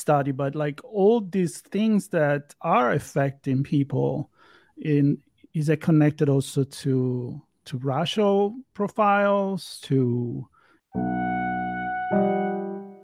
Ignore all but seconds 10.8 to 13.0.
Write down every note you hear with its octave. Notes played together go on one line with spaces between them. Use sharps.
B1 F#5
F3 G3 D#5